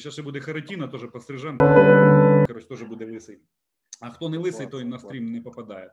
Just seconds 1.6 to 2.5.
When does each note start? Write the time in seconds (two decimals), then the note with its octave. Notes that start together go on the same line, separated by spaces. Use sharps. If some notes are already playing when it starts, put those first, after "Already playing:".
Already playing: D3 C#4 A4 B4
1.76 G3 B4
2.03 D3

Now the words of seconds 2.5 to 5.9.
коротше, теж буде лисий. А хто не лисий, той на стрім не попадає,